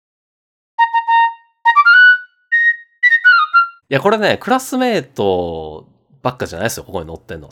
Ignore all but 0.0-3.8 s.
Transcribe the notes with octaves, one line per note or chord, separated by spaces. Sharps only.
A#5
A#5
A#5
A#5
D6
F6
F#6
A#6
B6
A#6
F#6
F6
D#6
F6